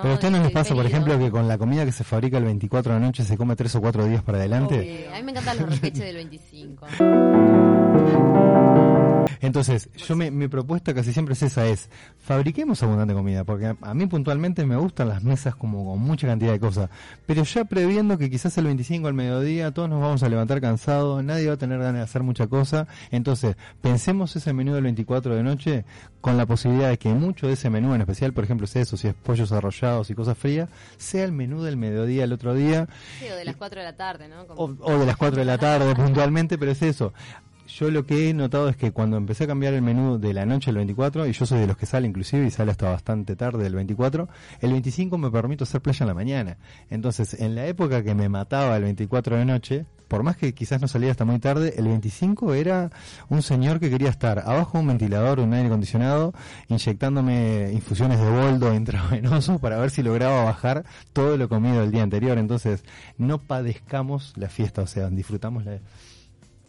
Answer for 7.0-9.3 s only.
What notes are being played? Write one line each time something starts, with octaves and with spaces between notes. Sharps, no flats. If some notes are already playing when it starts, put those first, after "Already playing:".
Already playing: F#3 E4
B3
A2
F#3
E4
D#3
C3
G3
C3
D#3
C3